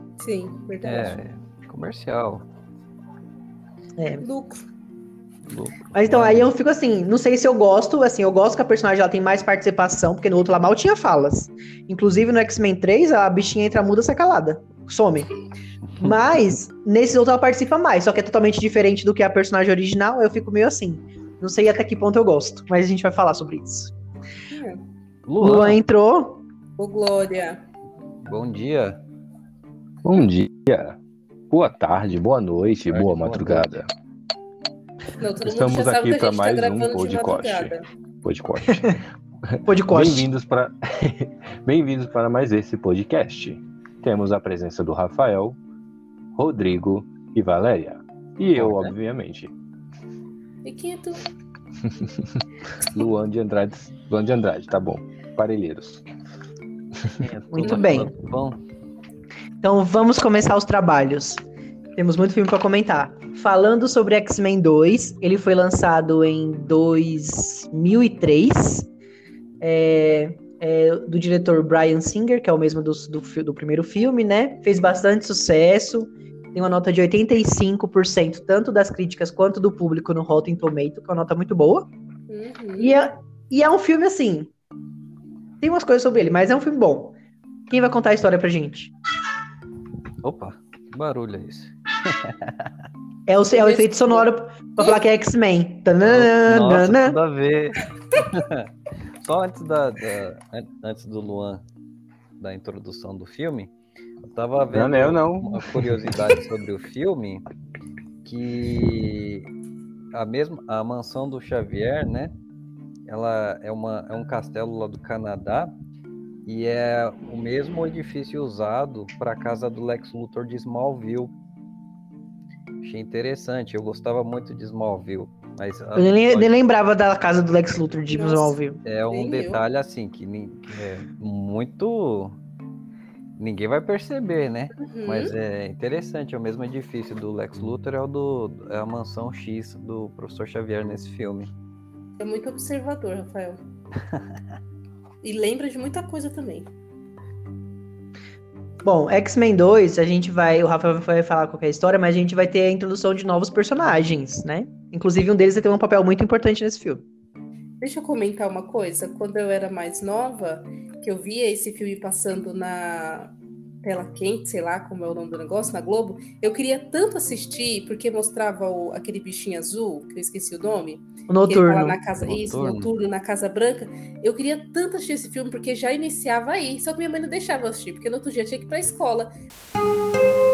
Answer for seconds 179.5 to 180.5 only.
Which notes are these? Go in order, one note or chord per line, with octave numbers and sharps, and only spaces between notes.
G#4
C5